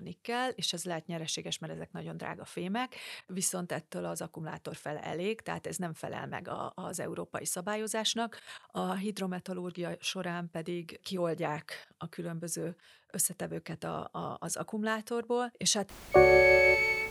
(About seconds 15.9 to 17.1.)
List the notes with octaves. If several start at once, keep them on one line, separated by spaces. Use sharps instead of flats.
C#2 F#4 A4 C#5 D5 C#7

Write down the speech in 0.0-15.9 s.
a nikkel, és ez lehet nyereséges, mert ezek nagyon drága fémek, viszont ettől az akkumulátor fele elég, tehát ez nem felel meg a, az európai szabályozásnak. A hidrometallurgia során pedig kioldják a különböző összetevőket a, a, az akkumulátorból, és hát